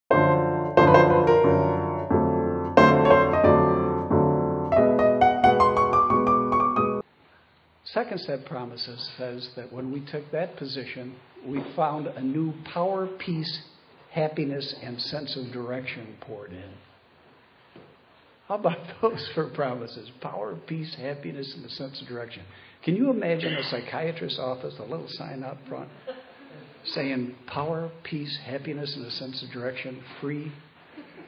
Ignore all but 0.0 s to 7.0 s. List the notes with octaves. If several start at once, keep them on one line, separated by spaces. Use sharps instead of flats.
F#2 D3 F3 C5
F#2 D3 F3 C5
B4
C5
B4
A#4
F#2 D3 F3
F2 D3 F#3 A3
F2 D3 F#3 A3 C5
C#5
C5
D#5
F2 D3 F#3 A3 D5
F2 D3 F#3 A3
E5
B2 G#3 B3 D#5
D#5
F#5
B2 G#3 B3 F#5
C6
C#6
D6
B2 G#3 B3 C#6
D6
C#6
D6
B2 G#3 B3 D#6